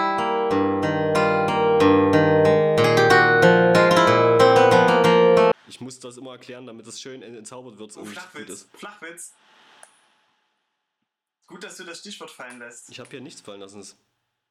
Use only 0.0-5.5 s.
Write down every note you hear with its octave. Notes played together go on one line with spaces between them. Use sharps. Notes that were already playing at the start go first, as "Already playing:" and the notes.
Already playing: G3 E4
A#3
G2
D#3
G3 F4
A#3
G2
D#3
G#3
A#2
G#4
G4
A#2 F#4
F3
G#3 F4
F4
E4
A#2
A#2 C4
B3
F3 B3
A#3
F3 A#3
A3